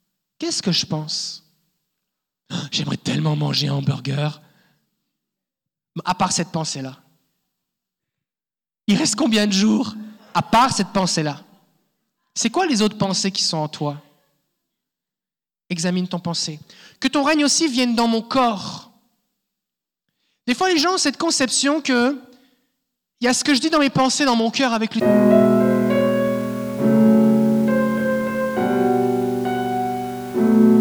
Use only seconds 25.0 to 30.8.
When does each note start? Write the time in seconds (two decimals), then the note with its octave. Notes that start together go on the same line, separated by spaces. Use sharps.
25.01 B2 G#3 D#5
25.31 E5
25.60 C5
25.90 C#5
26.79 C#3 F#3 A3
27.68 C5
27.97 C5
28.27 C5
28.56 B2 G3 F#5
29.45 F#5
30.34 B2 F#3 A3